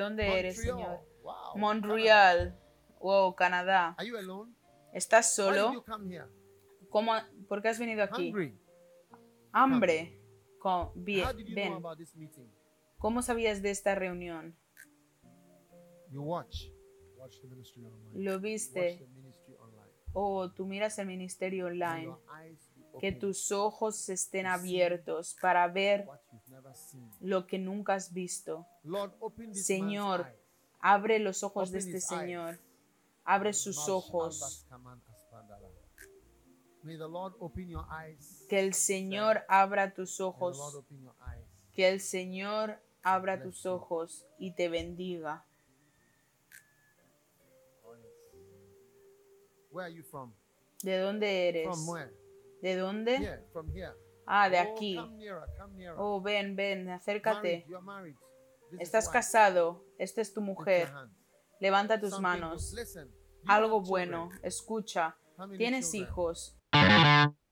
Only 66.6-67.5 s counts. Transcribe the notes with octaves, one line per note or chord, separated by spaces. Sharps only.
D3
F#2
G#2
E3
D3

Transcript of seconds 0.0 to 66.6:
dónde eres. Señor? Montreal. Wow, Canadá. ¿Estás solo? ¿Cómo, ¿Por qué has venido aquí? Hungry. Hambre. Con, bien, did you know ven. about this meeting? ¿Cómo sabías de esta reunión? You watch. Watch the ministry online. ¿Lo viste? O tú miras el ministerio online que tus ojos estén abiertos para ver lo que nunca has visto. Lord, Señor, abre los ojos de este Señor. eyes. Abre sus ojos. Que el Señor abra tus May the Lord ojos. open your eyes. Que el Señor abra tus ojos y te bendiga. Oh, yes. Where are you from? ¿De dónde eres? From where? ¿De dónde? Here, from here. Ah, de Oh, aquí. come nearer, come nearer. Oh, ven, ven, acércate. Estás casado. Esta es tu mujer. Levanta tus manos. Algo bueno. children. Escucha. ¿Tienes hijos?